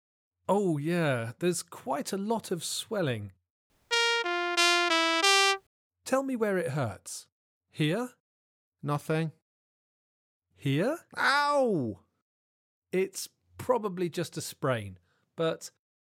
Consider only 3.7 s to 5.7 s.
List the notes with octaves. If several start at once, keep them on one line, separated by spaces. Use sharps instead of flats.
A#4
F4
F4
E4
G4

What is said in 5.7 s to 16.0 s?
Tell me where it hurts. Here? Nothing. Here? Ow! It's probably just a sprain, but